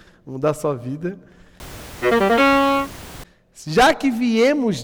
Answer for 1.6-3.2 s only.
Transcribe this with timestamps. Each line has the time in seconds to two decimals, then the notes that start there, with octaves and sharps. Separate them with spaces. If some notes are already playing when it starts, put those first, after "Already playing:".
2.03 B2
2.12 A#3
2.21 G3
2.29 A#3
2.38 C#4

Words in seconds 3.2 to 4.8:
Já que viemos